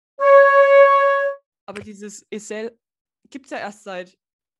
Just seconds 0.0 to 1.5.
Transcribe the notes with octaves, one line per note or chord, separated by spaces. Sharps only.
C#5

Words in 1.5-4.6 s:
Aber dieses Esel gibt es ja erst seit